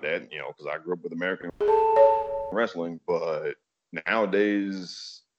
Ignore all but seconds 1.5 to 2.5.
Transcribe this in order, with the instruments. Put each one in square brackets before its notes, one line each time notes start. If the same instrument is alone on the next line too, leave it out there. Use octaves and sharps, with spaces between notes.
[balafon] G#4
[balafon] A4 [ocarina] A5
[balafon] C#5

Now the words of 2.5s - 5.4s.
wrestling. But nowadays,